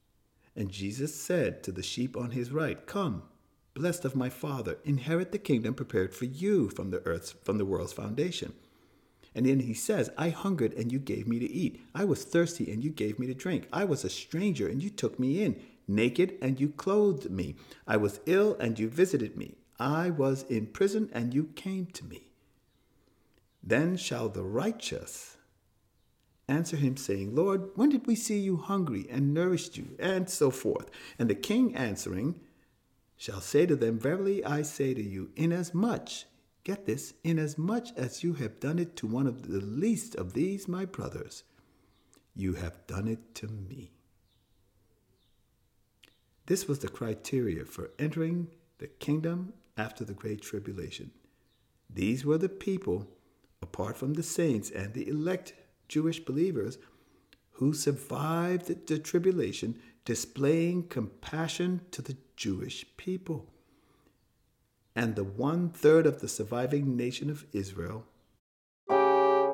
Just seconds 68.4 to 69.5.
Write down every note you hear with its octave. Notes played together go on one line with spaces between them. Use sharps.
C#3 G4 G5 D6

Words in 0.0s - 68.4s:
And Jesus said to the sheep on his right, Come, blessed of my Father, inherit the kingdom prepared for you from the earth's from the world's foundation. And then he says, I hungered and you gave me to eat. I was thirsty and you gave me to drink. I was a stranger and you took me in. Naked and you clothed me. I was ill and you visited me. I was in prison and you came to me. Then shall the righteous answer him, saying, Lord, when did we see you hungry and nourished you? And so forth. And the king answering, shall say to them, Verily I say to you, inasmuch, get this, inasmuch as you have done it to one of the least of these my brothers, you have done it to me. This was the criteria for entering the kingdom after the Great Tribulation. These were the people, apart from the saints and the elect Jewish believers, who survived the tribulation, displaying compassion to the Jewish people. And the one third of the surviving nation of Israel